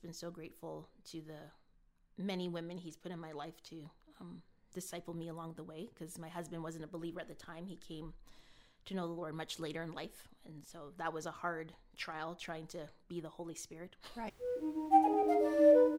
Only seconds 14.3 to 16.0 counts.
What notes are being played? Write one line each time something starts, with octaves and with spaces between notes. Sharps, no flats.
B4
D#4
D#4
D#4 G5
G#5
G#4
G5
D#4 F5
D#4 D5
D#4
B4